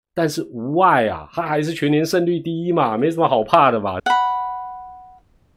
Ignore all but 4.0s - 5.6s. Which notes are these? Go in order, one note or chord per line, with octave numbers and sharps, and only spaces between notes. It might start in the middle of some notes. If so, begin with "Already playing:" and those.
F#5 B5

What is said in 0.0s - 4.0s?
但是无外啊，他还是全年胜率第一嘛，没什么好怕的吧？